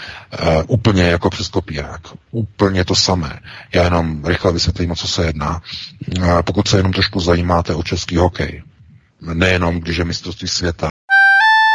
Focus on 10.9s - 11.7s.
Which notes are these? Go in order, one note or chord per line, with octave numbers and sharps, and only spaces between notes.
G5
A5